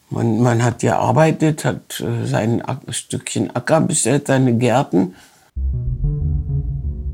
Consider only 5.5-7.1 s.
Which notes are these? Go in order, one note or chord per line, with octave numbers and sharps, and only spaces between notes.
C2
B2
F1
D3
D#2
A#1
C#3
A#1
D2